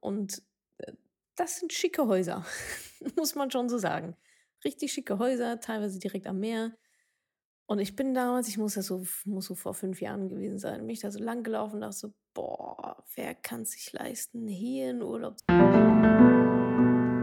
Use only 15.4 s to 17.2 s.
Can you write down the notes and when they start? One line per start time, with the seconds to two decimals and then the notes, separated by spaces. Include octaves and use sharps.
15.49 F3
15.59 B2 G3
15.74 A3
15.89 A3
16.03 A3
16.19 B2 B3
16.78 B2